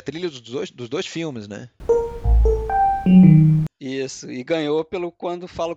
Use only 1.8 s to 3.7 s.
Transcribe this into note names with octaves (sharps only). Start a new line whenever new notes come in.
A#4
A1
A4
G5
F#3
D#3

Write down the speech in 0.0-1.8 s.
trilha dos dois, dos dois filmes, né?